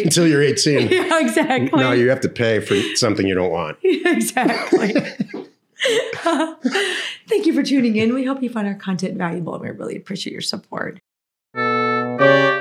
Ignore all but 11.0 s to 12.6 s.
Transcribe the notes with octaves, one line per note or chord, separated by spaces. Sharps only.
B2 A4
C#3 G4 C#5 D5